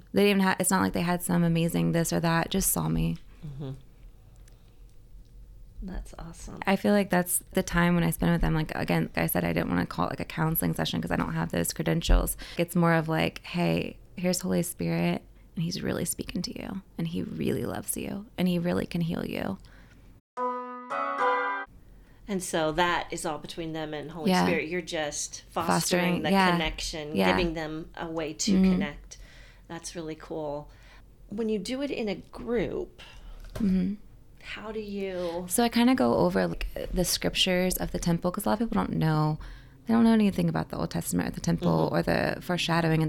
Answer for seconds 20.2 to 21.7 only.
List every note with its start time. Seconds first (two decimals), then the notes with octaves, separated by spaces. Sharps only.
20.37 B3
20.90 C#4 D#5 E5 F#5
21.18 G4 B4 F5 G5